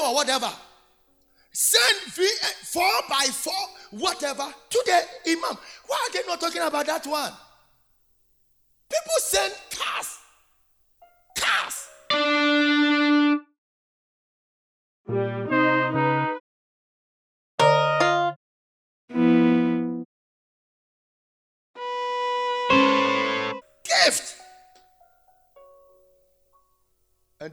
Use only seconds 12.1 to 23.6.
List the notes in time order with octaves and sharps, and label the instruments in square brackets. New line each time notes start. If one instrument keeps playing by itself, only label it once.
[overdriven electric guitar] D4 D5
[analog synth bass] A#2 [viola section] G3
[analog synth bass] C3 [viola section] D#4 D#5 [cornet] C5
[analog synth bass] C#3 [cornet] D#4 [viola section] B4
[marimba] D3 D5 [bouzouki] A#4 [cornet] D#5
[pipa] F4
[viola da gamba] F3 B3 E4
[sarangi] B4
[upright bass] G#3 C#4 [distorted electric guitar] A4 C#5 [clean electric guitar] C5